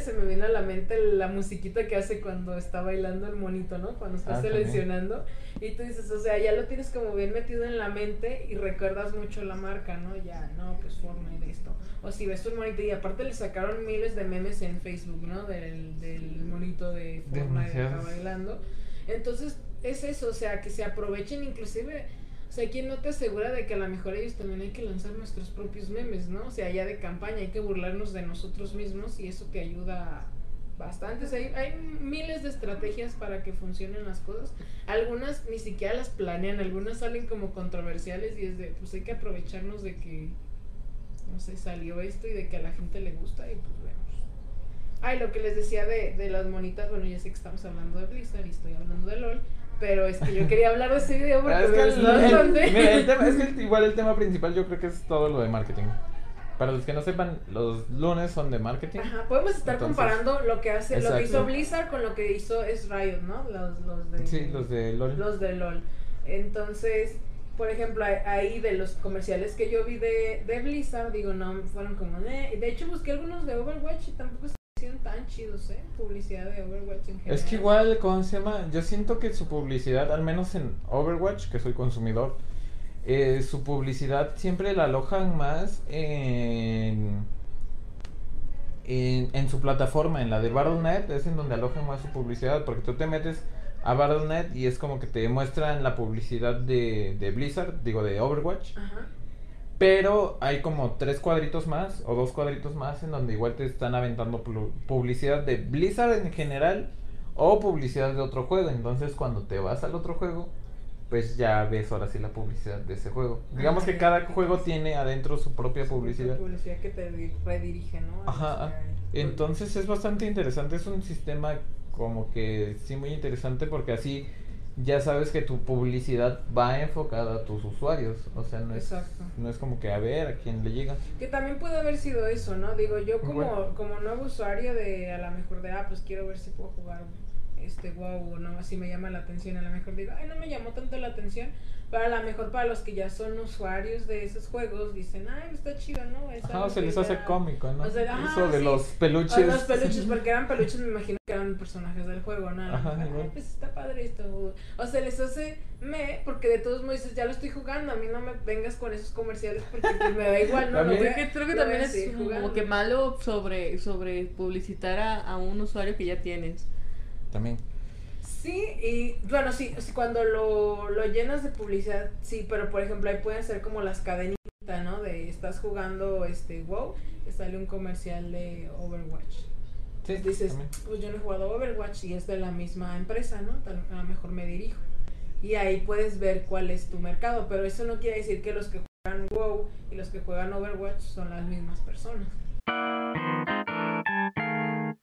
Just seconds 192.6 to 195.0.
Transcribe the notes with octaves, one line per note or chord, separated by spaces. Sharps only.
A#3 E4 D5 F#5
D#3 F3 B3 C5
G#3 C4 D#4 F4
E3 A3 D4 A#4
G3 G#5 A5
D#3 A3 G#4 F5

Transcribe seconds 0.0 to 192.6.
se me viene a la mente la musiquita que hace cuando está bailando el monito, ¿no? Cuando está Ah, también. seleccionando. Y tú dices, o sea, ya lo tienes como bien metido en la mente y recuerdas mucho la marca, ¿no? Ya, no, pues Fortnite esto. O si ves un monito y aparte le sacaron miles de memes en Facebook, ¿no? Del, del monito de Fortnite acá Demasiados. bailando. Entonces, es eso, o sea, que se aprovechen inclusive, sea, ¿quién no te asegura de que a lo mejor ellos también hay que lanzar nuestros propios memes, ¿no? O sea, ya de campaña hay que burlarnos de nosotros mismos y eso te ayuda bastante. O sea, hay, hay miles de estrategias para que funcionen las cosas. Algunas ni siquiera las planean, algunas salen como controversiales y es de, pues hay que aprovecharnos de que, no sé, salió esto y de que a la gente le gusta y pues vemos. Ay, lo que les decía de, de las monitas, bueno, ya sé que estamos hablando de Blizzard y estoy hablando de LOL, pero es que yo quería hablar de ese video porque Ah, es que el- el- bastante. mira, el tema- es que el- igual el tema principal yo creo que es todo lo de marketing. Para los que no sepan, los lunes son de marketing. Ajá, podemos estar Entonces, comparando lo que hace, lo que hizo exacto. Blizzard con lo que hizo es Riot, ¿no? Los, los de Sí, los de LOL. los de LOL. Entonces, por ejemplo, ahí- de los comerciales que yo vi de, de Blizzard, digo, no, fueron como, eh. De hecho, busqué algunos de Overwatch y tampoco tan chidos, ¿eh? Publicidad de Overwatch en general. Es que igual, ¿cómo se llama? Yo siento que su publicidad, al menos en Overwatch, que soy consumidor, eh, su publicidad siempre la alojan más en, en, en su plataforma, en la de Battle.net, es en donde alojan más su publicidad, porque tú te metes a Battle.net y es como que te muestran la publicidad de, de Blizzard, digo de Overwatch, Ajá. Pero hay como tres cuadritos más o dos cuadritos más en donde igual te están aventando pu- publicidad de Blizzard en general o publicidad de otro juego. Entonces cuando te vas al otro juego, pues ya ves ahora sí la publicidad de ese juego. Digamos Ah, que ya. cada juego tiene adentro su propia publicidad. Publicidad que te di- redirige, ¿no? Ajá, que entonces es bastante interesante, es un sistema como que sí muy interesante porque así ya sabes que tu publicidad va enfocada a tus usuarios. O sea, no es, no es como que a ver a quién le llega. Que también puede haber sido eso, ¿no? Digo, yo como, Bueno. como nuevo usuario de a lo mejor de, ah, pues quiero ver si puedo jugar este WoW o no, si me llama la atención, a lo mejor digo, ay, no me llamó tanto la atención, pero a lo mejor para los que ya son usuarios de esos juegos dicen, ay, está chido, ¿no? Es Ajá, se les hace ya- cómico, ¿no? O sea, ajá, Eso de sí. los peluches. O los peluches, porque eran peluches, me imagino que eran personajes del juego, ¿no? Ajá, igual. Ay, pues está padre esto. O, se les hace me, porque de todos modos dices, ya lo estoy jugando, a mí no me vengas con esos comerciales porque pues, me da igual, ¿no? Lo También- voy a- Creo que, creo también es como que malo sobre, sobre publicitar a, a un usuario que ya tienes. También. Sí, y bueno, sí, sí, cuando lo, lo llenas de publicidad, sí, pero por ejemplo ahí pueden ser como las cadenitas, ¿no? De estás jugando este WoW, te sale un comercial de Overwatch. Sí, dices, también. pues yo no he jugado Overwatch y es de la misma empresa, ¿no? Tal- A lo mejor me dirijo. Y ahí puedes ver cuál es tu mercado, pero eso no quiere decir que los que juegan WoW y los que juegan Overwatch son las mismas personas.